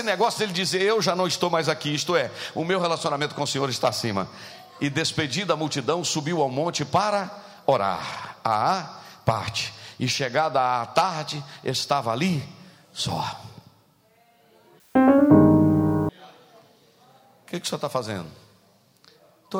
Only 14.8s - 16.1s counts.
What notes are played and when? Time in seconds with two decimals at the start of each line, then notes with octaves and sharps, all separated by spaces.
14.95 C4
15.08 C#4
15.18 D4
15.30 G1 G2 D#3 G#3 D#4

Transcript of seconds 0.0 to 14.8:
negócio dele dizer eu já não estou mais aqui, isto é, o meu relacionamento com o Senhor está acima. E despedida a multidão, subiu ao monte para orar. A parte. E chegada a tarde, estava ali só.